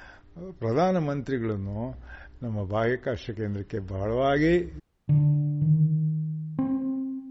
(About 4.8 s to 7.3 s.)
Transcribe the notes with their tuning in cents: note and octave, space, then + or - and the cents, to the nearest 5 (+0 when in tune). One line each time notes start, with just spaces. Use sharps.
D3 +5
D#3 +5
C4 +20